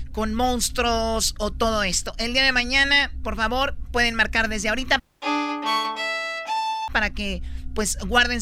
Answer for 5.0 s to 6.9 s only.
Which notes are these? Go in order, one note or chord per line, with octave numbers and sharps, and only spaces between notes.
D4 G#4
A3 C#6
E5
A5